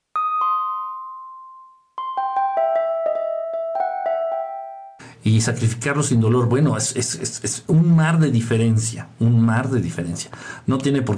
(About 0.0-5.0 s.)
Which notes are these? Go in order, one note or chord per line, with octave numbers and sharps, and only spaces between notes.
D#6
C6
C6
G5
G5
E5
E5
D#5
E5
E5
G5
F#5
E5
G5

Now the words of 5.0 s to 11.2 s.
Y sacrificarlo sin dolor, bueno, es, es un mar de diferencia, un mar de diferencia. No tiene por